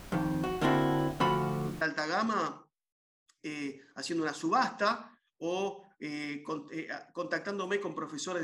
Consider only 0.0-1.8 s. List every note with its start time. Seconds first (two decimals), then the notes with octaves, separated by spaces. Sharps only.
0.12 F2 D#3
0.44 F#4
0.61 D3 A#3 C4 D4 E4 F#4
1.20 D2 D3 F3 F4 F#4 B5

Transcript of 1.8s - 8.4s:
alta gama eh, haciendo una subasta o eh, eh, contactándome con profesores